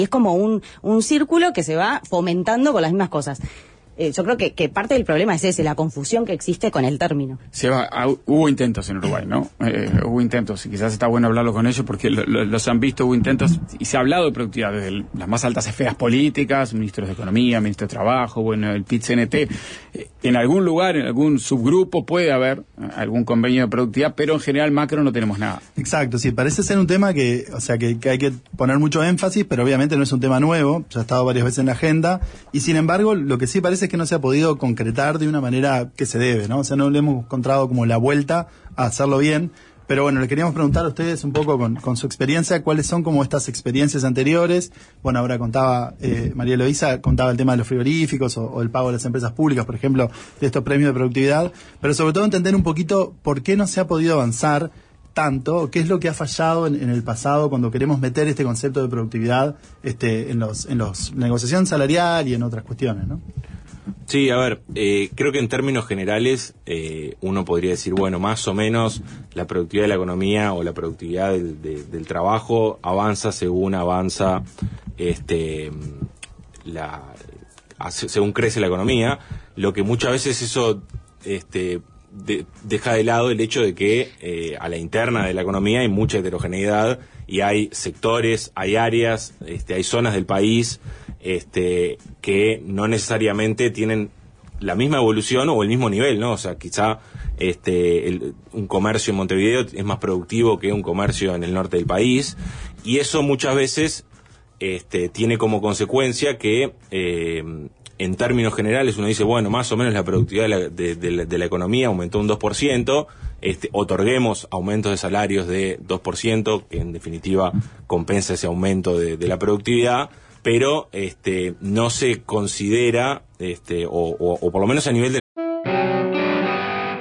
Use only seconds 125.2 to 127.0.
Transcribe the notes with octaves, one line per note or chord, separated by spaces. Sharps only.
E4
C3 F#3 G3
G#3 D4
G3 B3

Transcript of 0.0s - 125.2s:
y es como un, un círculo que se va fomentando con las mismas cosas. Eh, yo creo que, que parte del problema es ese, la confusión que existe con el término. Seba, ah, hubo intentos en Uruguay, ¿no? Eh, hubo intentos, y quizás está bueno hablarlo con ellos porque lo- lo- los han visto, hubo intentos, y se ha hablado de productividad desde el- las más altas esferas políticas, ministros de Economía, ministro de Trabajo, bueno, el PIT-CNT. Eh, en algún lugar, en algún subgrupo puede haber eh, algún convenio de productividad, pero en general macro no tenemos nada. Exacto, sí, parece ser un tema que, o sea, que, que hay que poner mucho énfasis, pero obviamente no es un tema nuevo, ya ha estado varias veces en la agenda, y sin embargo, lo que sí parece es que no se ha podido concretar de una manera que se debe, ¿no? O sea, no le hemos encontrado como la vuelta a hacerlo bien, pero bueno, le queríamos preguntar a ustedes un poco con, su experiencia, cuáles son como estas experiencias anteriores. Bueno, ahora contaba, eh, María Eloísa contaba el tema de los frigoríficos o, el pago de las empresas públicas, por ejemplo, de estos premios de productividad, pero sobre todo entender un poquito por qué no se ha podido avanzar tanto, qué es lo que ha fallado en, en el pasado cuando queremos meter este concepto de productividad este, en los, en los negociación salarial y en otras cuestiones, ¿no? Sí, a ver, eh, creo que en términos generales eh, uno podría decir, bueno, más o menos la productividad de la economía o la productividad del, de- del trabajo avanza según avanza este la según crece la economía, lo que muchas veces eso este de- deja de lado el hecho de que eh, a la interna de la economía hay mucha heterogeneidad y hay sectores, hay áreas, este, hay zonas del país este, que no necesariamente tienen la misma evolución o el mismo nivel, ¿no? O sea, quizá este, un comercio en Montevideo es más productivo que un comercio en el norte del país y eso muchas veces este, tiene como consecuencia que eh, en términos generales uno dice, bueno, más o menos la productividad de la, economía aumentó un 2%, este, otorguemos aumentos de salarios de 2%, que en definitiva compensa ese aumento de, de la productividad, pero este, no se considera, este, o, o- o por lo menos a nivel de